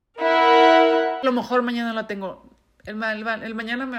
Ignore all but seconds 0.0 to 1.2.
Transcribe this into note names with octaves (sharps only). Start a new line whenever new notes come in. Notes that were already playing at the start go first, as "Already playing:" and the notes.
E4 A#4 F#5